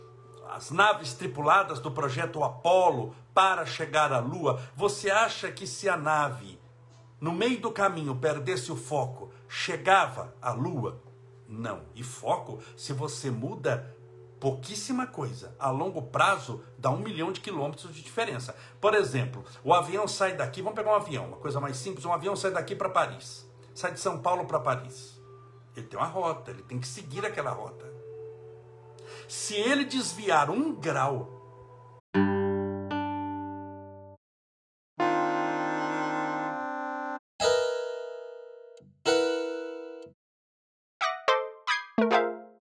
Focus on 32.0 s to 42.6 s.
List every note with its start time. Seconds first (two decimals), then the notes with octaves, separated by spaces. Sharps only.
32.14 G2 G3
32.91 D4
35.00 D#3 C4 D4 F4
37.40 A#4 B4 D#5 E5 G#5
39.06 E4 A#4 B4 F#5 B5
41.01 E5 F#5 D6 D#6 F#6 A#6
41.28 A4 C5 D#5 C6 D6
41.67 B5 D6 D#6 G6 G#6 C7
41.98 A3 A#4
42.11 F4 G#4 A#4 C5 E5 F5